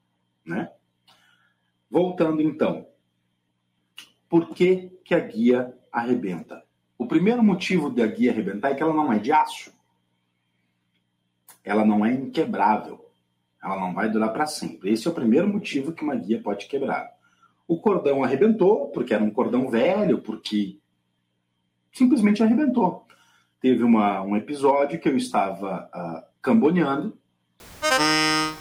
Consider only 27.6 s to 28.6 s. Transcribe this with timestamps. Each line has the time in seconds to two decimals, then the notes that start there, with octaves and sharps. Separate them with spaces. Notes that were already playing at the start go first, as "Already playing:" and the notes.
27.83 D#4
27.91 C4
27.98 D#3